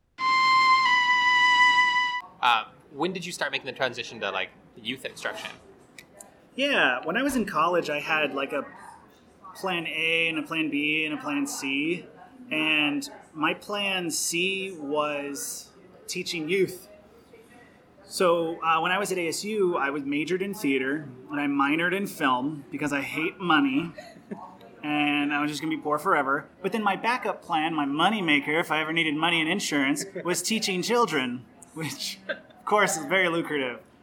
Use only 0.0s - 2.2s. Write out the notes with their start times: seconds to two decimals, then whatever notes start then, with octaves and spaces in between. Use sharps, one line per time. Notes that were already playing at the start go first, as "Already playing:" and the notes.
0.21 C6
0.86 B5